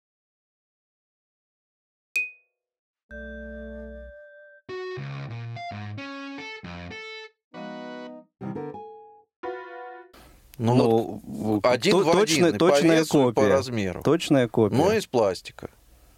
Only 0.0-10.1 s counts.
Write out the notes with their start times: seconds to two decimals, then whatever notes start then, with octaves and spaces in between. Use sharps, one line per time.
2.16 D#7
3.11 B1 A3 D5 G6
4.69 F#4
4.97 C#2
5.30 A#2
5.56 F5
5.72 G#2
5.98 C#4
6.38 A4
6.64 F2
6.91 A4
7.54 F3 G#3 B3 D#4 F#4 B4
8.41 C3 D#3 E3 G3
8.55 D3 B3 A#4
8.74 G#5
9.43 F4 F#4 B4